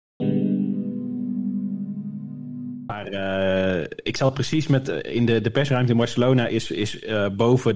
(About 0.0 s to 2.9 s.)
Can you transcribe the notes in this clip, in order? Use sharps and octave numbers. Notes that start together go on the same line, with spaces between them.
A#2 D3 G3 G#3 B3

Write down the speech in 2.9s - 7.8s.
Maar uh, ik zat precies met in de, de persruimte in Barcelona is, is uh, boven